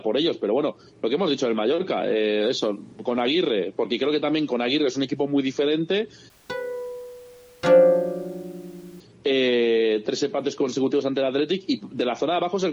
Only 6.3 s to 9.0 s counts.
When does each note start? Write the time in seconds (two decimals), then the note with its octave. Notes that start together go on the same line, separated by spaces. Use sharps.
6.50 B4
7.63 F3 F#3 D4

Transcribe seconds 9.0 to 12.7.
eh, tres empates consecutivos ante el Athletic y de la zona de abajo es el